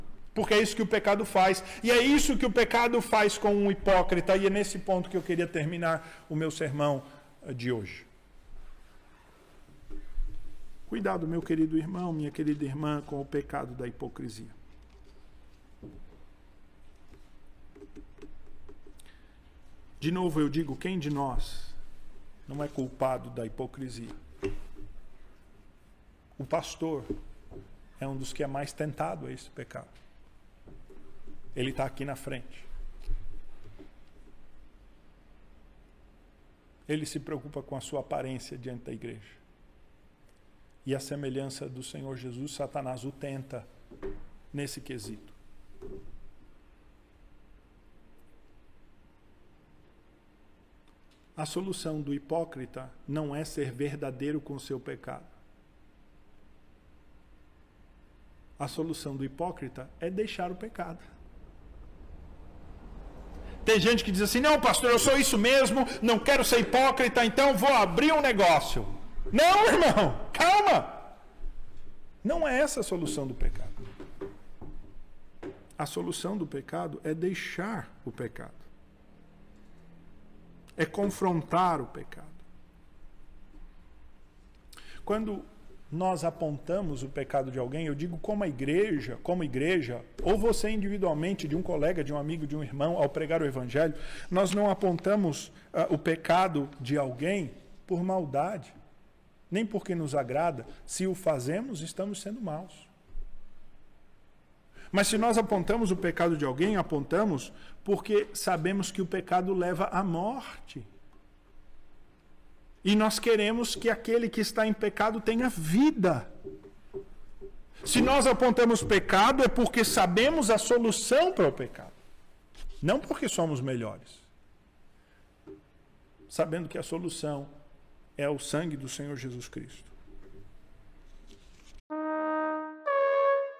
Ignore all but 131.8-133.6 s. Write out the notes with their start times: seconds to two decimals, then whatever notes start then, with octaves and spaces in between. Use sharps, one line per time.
131.91 D#4
132.87 C#5